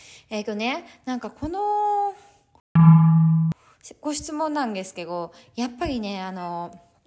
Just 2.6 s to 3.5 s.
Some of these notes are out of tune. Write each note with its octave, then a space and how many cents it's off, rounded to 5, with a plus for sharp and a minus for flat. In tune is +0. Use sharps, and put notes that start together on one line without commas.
E3 -35